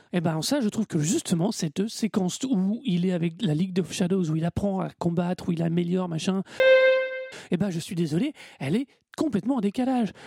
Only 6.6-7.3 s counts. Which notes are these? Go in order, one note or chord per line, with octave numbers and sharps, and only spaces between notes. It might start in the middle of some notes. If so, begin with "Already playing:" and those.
Already playing: C5